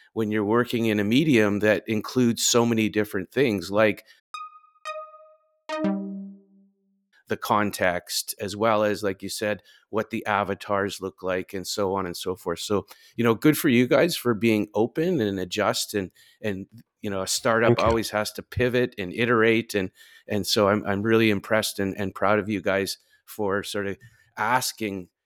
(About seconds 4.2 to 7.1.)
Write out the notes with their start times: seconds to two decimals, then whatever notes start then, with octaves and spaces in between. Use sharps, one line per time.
4.34 D#6
4.85 D#5 D#6
5.69 D#4 D#5
5.84 G3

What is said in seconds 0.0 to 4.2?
when you're working in a medium that includes so many different things like